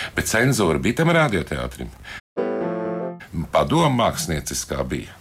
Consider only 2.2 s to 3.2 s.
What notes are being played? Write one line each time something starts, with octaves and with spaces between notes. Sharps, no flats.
A2 G3 B3
F3 A3
F3 A3
C3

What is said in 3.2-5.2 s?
Padomu mākslinieckā bija.